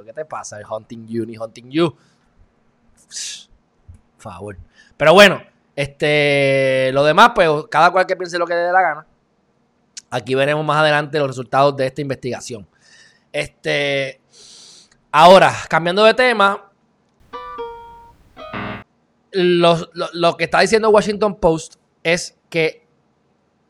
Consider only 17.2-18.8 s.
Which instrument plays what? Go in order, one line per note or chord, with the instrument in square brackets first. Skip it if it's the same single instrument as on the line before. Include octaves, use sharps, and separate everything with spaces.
[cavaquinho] B4 D5 F#5
A#4
D#5 E5 F#5
[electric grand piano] B1 G#2